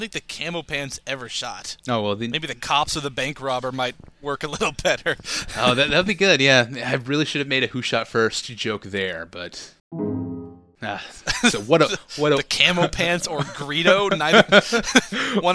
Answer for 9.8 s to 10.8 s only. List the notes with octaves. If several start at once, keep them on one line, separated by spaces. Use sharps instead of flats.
E3
G#2
F2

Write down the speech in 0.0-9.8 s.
think the camo pants ever shot. Oh well, then Maybe the cops or the bank robber might work a little better. oh that that'd be good. Yeah, I really should have made a who shot first joke there, but